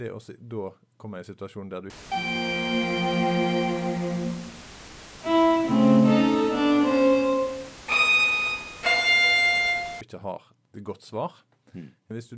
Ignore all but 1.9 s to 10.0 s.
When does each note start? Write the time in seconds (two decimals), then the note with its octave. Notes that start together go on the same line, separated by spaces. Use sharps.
2.12 F3 A#3 G5
5.25 E4
5.66 C#3 A3 C4
6.04 C#4 D#4 A4
6.50 B3 D4
6.83 C#4 C5
7.89 D#6
8.84 F5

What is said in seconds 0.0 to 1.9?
det å da komme i en situasjon der du